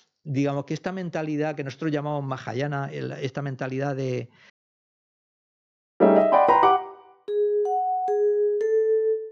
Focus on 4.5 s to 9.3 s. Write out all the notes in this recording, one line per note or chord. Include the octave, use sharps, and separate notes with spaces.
G3 A3 C#4 D#4 G#4 E5
D#5 E5
D5 D#5 F#5 G5 B5 C6
B4 G5 A#5 C6
G4 F#5 D6
G#4
F#5
G#4
A4